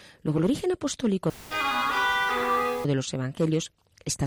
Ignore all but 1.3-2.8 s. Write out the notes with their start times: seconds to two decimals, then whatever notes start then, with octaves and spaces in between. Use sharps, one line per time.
1.51 D#4 G#4
1.61 C#4
1.71 B3
1.82 C#4
1.91 G4 B4
2.30 B3 G#4
2.38 E4
2.43 G4
2.57 G#4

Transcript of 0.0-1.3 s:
Luego, el origen apostólico